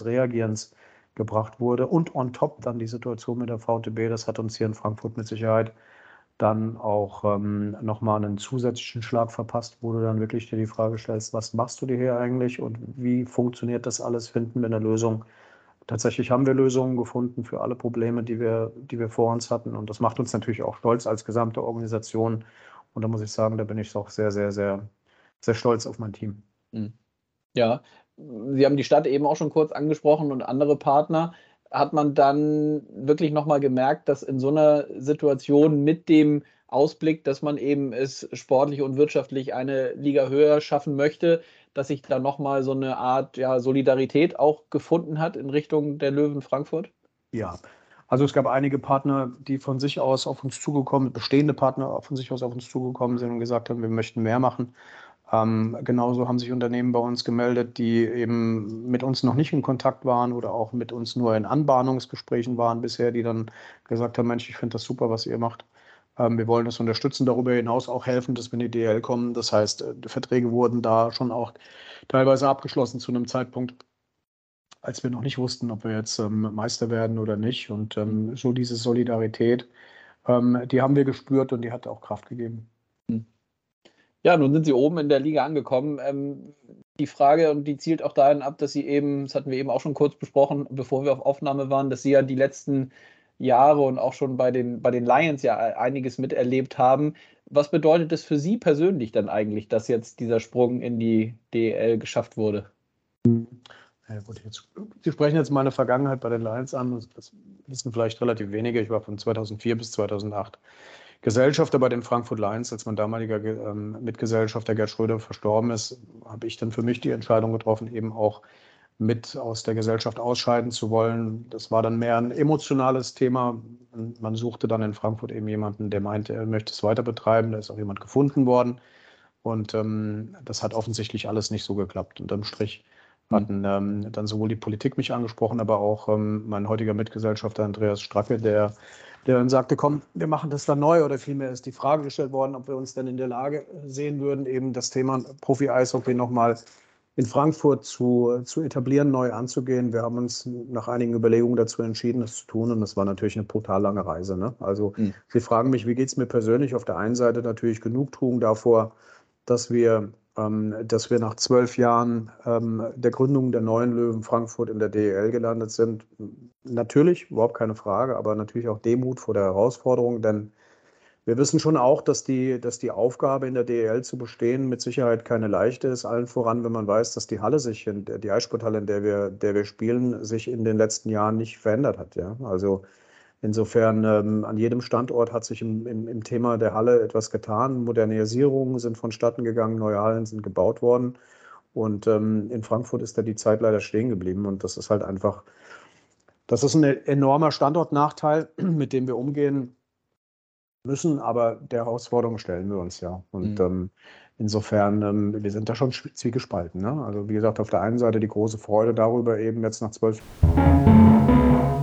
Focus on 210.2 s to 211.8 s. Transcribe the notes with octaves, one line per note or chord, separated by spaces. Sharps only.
E2
C#4
C#3
F#2 A3
C#3
C#2 B3
C#3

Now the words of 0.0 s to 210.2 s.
Reagierens gebracht wurde. Und on top dann die Situation mit der VTB, das hat uns hier in Frankfurt mit Sicherheit dann auch ähm, nochmal einen zusätzlichen Schlag verpasst, wo du dann wirklich dir die Frage stellst, was machst du dir hier eigentlich und wie funktioniert das alles? Finden wir eine Lösung? tatsächlich haben wir Lösungen gefunden für alle Probleme, die wir, die wir vor uns hatten. Und das macht uns natürlich auch stolz als gesamte Organisation. Und da muss ich sagen, da bin ich auch sehr, sehr, sehr, sehr stolz auf mein Team. Mhm. Ja, Sie haben die Stadt eben auch schon kurz angesprochen und andere Partner. Hat man dann wirklich nochmal gemerkt, dass in so einer Situation mit dem Ausblick, dass man eben es sportlich und wirtschaftlich eine Liga höher schaffen möchte, dass sich da nochmal so eine Art ja, Solidarität auch gefunden hat in Richtung der Löwen Frankfurt? Ja, also es gab einige Partner, die von sich aus auf uns zugekommen, bestehende Partner von sich aus auf uns zugekommen sind und gesagt haben, wir möchten mehr machen. Ähm, genauso haben sich Unternehmen bei uns gemeldet, die eben mit uns noch nicht in Kontakt waren oder auch mit uns nur in Anbahnungsgesprächen waren bisher, die dann gesagt haben, Mensch, ich finde das super, was ihr macht. Ähm, wir wollen das unterstützen, darüber hinaus auch helfen, dass wir in die DL kommen. Das heißt, äh, Verträge wurden da schon auch teilweise abgeschlossen zu einem Zeitpunkt, als wir noch nicht wussten, ob wir jetzt ähm, Meister werden oder nicht. Und ähm, so diese Solidarität, ähm, die haben wir gespürt und die hat auch Kraft gegeben. Ja, nun sind Sie oben in der Liga angekommen. Ähm, die Frage, und die zielt auch dahin ab, dass Sie eben, das hatten wir eben auch schon kurz besprochen, bevor wir auf Aufnahme waren, dass Sie ja die letzten Jahre und auch schon bei den, bei den Lions ja einiges miterlebt haben. Was bedeutet es für Sie persönlich dann eigentlich, dass jetzt dieser Sprung in die DL geschafft wurde? Sie sprechen jetzt meine Vergangenheit bei den Lions an. Das wissen vielleicht relativ wenige. Ich war von 2004 bis 2008 Gesellschafter bei den Frankfurt Lions, als mein damaliger ähm, Mitgesellschafter Gerd Schröder verstorben ist, habe ich dann für mich die Entscheidung getroffen, eben auch mit aus der Gesellschaft ausscheiden zu wollen. Das war dann mehr ein emotionales Thema. Man suchte dann in Frankfurt eben jemanden, der meinte, er möchte es weiter betreiben. Da ist auch jemand gefunden worden. Und ähm, das hat offensichtlich alles nicht so geklappt. Unterm Strich hatten ähm, dann sowohl die Politik mich angesprochen, aber auch ähm, mein heutiger Mitgesellschafter Andreas Stracke, der der dann sagte, komm, wir machen das dann neu oder vielmehr ist die Frage gestellt worden, ob wir uns denn in der Lage sehen würden, eben das Thema Profi-Eishockey nochmal in Frankfurt zu, zu etablieren, neu anzugehen. Wir haben uns nach einigen Überlegungen dazu entschieden, das zu tun und das war natürlich eine brutal lange Reise. Ne? Also mhm. Sie fragen mich, wie geht es mir persönlich? Auf der einen Seite natürlich Genugtuung davor, dass wir dass wir nach zwölf Jahren ähm, der Gründung der neuen Löwen Frankfurt in der DEL gelandet sind. Natürlich, überhaupt keine Frage, aber natürlich auch Demut vor der Herausforderung, denn wir wissen schon auch, dass die, dass die Aufgabe in der DEL zu bestehen mit Sicherheit keine leichte ist. Allen voran, wenn man weiß, dass die Halle sich, in, die Eissporthalle, in der wir, der wir spielen, sich in den letzten Jahren nicht verändert hat. Ja? Also Insofern ähm, an jedem Standort hat sich im, im, im, Thema der Halle etwas getan. Modernisierungen sind vonstatten gegangen, neue Hallen sind gebaut worden. Und ähm, in Frankfurt ist da die Zeit leider stehen geblieben. Und das ist halt einfach, das ist ein enormer Standortnachteil, mit dem wir umgehen müssen. Aber der Herausforderung stellen wir uns ja. Und mhm. ähm, insofern, ähm, wir sind da schon zwiegespalten. Ne? Also wie gesagt, auf der einen Seite die große Freude darüber, eben jetzt nach zwölf